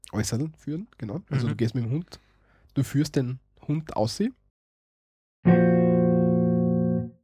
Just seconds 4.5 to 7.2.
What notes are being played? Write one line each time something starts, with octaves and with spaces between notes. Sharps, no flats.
F2 A#2 F3 F#4 C5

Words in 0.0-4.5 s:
Äußern führen, genau. Also Mhm. du gehst mit dem Hund, du führst den Hund aus sie.